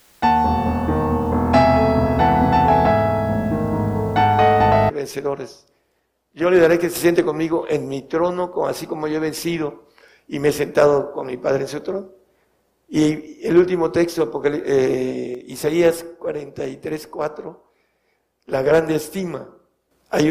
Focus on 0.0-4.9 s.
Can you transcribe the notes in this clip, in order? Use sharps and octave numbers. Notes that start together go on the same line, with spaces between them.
D#2 F#5 A5
E1
E1
D#3
D#2
E1
C3 E5 G#5
A3
C#2
E3 F#5 A5
C3
F#5 A5
A3 E5 G#5
G#2 E5 G#5
A3
A1
D#3
G#2
A3
G#2 F#5 A5
A3 D#5 F#5
G#1 F#5 A5
E5